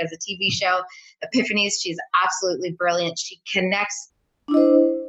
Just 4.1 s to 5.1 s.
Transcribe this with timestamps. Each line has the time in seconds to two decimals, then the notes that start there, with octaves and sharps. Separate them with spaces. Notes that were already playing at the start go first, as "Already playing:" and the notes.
4.48 D4
4.51 E4
4.54 D#5
4.57 C5